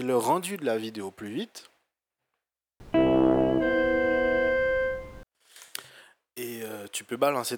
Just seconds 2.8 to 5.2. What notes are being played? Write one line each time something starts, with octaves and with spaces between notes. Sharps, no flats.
C2 E4
B3 C5